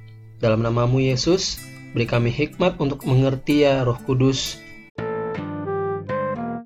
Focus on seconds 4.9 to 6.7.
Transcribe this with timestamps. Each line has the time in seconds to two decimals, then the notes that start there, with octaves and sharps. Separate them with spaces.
4.98 A1 A#2 A4
5.37 G2 D#3 F3 D4
5.66 G4
6.09 G2 D3 G#3 C5
6.35 E1 A#3